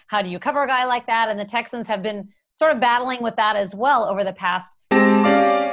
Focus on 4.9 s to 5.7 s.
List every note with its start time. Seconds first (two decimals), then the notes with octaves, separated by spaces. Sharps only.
4.91 G#3 C4 G4 A5 A#6
5.24 C#4 G4 D5 F5 D6